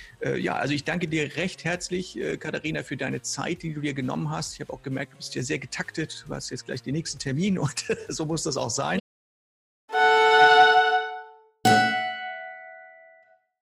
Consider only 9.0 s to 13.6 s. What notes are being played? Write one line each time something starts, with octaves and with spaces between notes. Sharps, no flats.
A4 F#5
E5 F#5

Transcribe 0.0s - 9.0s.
Äh, ja, also ich danke dir recht herzlich, äh, Katharina, für deine Zeit, die du dir genommen hast. Ich habe auch gemerkt, du bist ja sehr getaktet. Du hast jetzt gleich die nächsten Termin und so muss das auch sein.